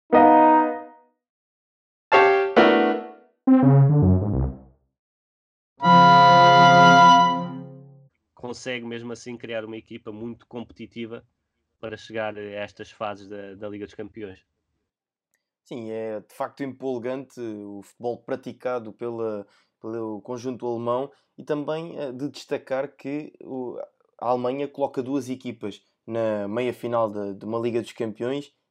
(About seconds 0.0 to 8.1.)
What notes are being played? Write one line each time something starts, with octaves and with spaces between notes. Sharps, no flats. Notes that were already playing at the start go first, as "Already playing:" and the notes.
B3 D#4 D#5 F5
G4 C#5 F5 A5
A3 B3 D4 E4 F#4 A#4
C4
C#3
D3
F#2
G#2
C2
C#3 F3 C4 F5 B5